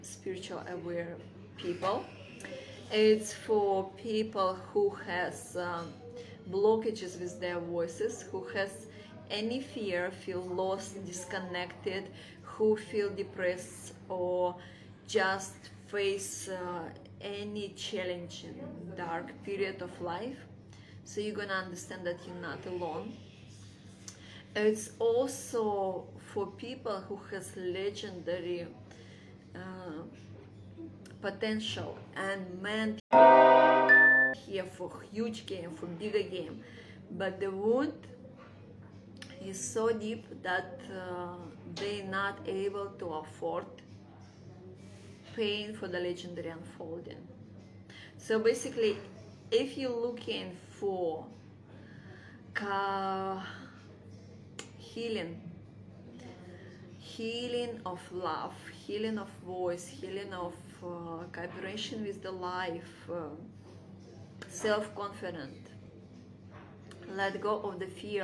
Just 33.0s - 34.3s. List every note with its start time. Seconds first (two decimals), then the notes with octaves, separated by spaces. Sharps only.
33.13 C3 D#4 G4 B4 F#5 A#5
33.89 A6